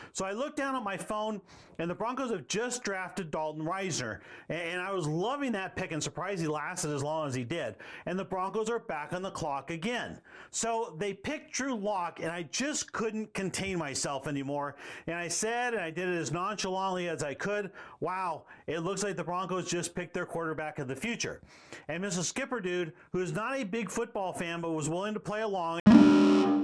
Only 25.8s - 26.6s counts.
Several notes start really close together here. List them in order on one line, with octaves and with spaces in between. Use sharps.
G#3 A#3 D4